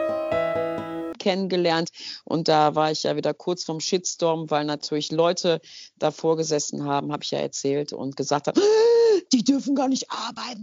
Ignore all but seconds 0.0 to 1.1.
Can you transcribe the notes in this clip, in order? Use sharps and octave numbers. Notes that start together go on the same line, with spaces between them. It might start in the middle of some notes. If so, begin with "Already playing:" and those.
Already playing: E4 C#5 D#5
C4
E3 E5
E3
E4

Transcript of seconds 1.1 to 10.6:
kennengelernt und da war ich ja wieder kurz vom Shitstorm, weil natürlich Leute davor gesessen haben, habe ich ja erzählt und gesagt die dürfen gar nicht arbeiten,